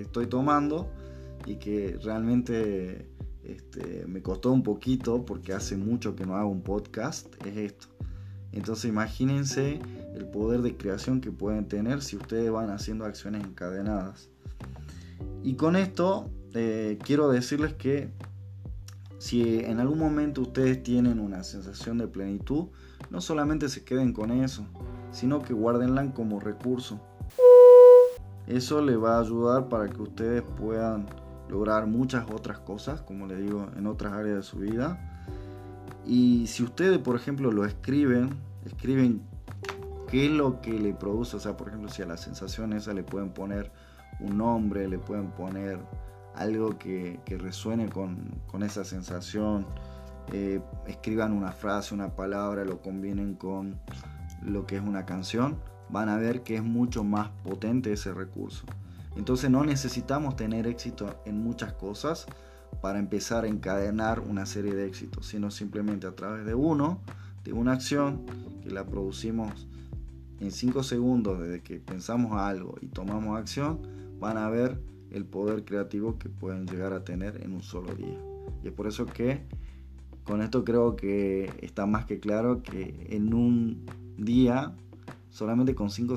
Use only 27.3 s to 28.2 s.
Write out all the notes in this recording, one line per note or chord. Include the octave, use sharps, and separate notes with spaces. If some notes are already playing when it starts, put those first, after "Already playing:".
B4